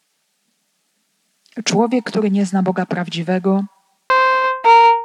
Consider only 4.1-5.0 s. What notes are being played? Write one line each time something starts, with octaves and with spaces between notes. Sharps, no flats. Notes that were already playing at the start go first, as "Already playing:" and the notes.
Already playing: C5
A#4